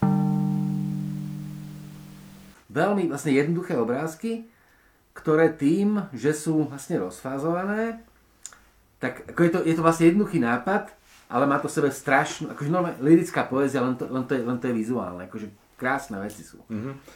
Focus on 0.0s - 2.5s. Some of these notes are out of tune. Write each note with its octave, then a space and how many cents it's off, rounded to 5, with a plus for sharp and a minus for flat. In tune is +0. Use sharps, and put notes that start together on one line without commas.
D3 +40 G3 -15